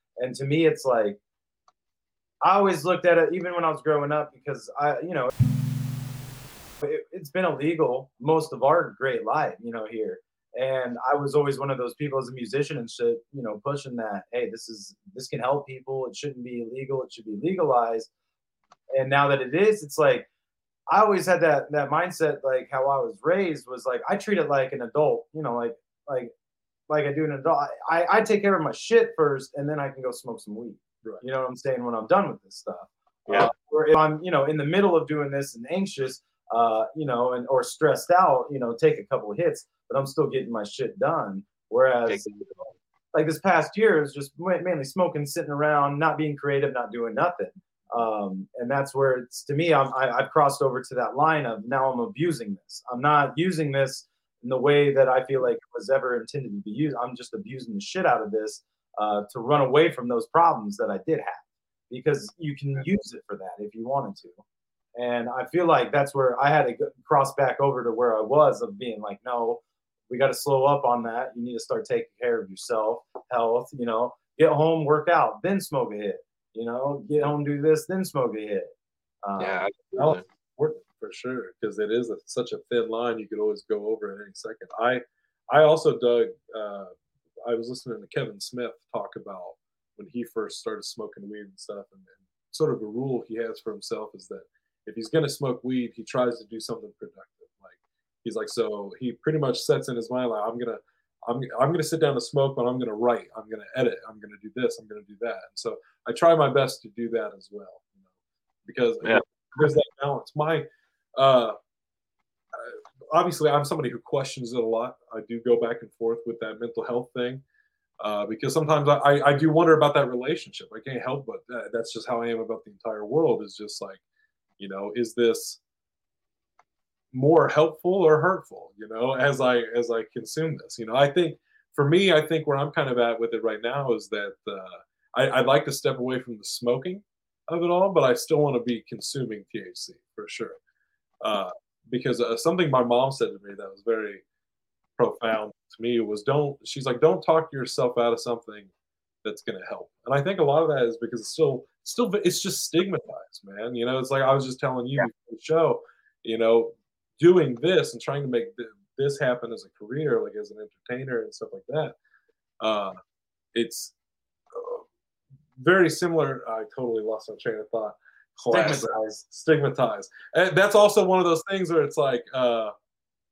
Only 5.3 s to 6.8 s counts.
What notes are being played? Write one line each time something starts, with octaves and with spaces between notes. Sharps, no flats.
B2 D3 G#3 B3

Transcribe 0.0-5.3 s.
And to me, it's like I always looked at it even when I was growing up because I, you know,